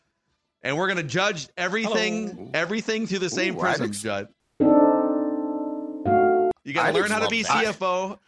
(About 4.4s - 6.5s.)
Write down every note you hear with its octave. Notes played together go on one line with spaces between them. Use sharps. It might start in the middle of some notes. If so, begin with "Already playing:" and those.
C4 D4 D#4 A4
A3 F#4 F5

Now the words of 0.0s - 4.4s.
And we're going to judge everything Hello. everything through the same Ooh, prism, ex- Judd.